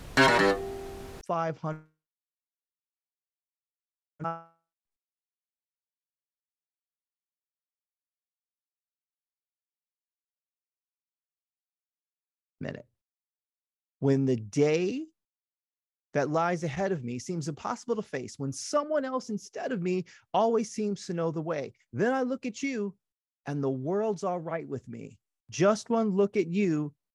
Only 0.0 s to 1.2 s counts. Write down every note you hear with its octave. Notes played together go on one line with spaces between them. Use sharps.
C3
A#2
G2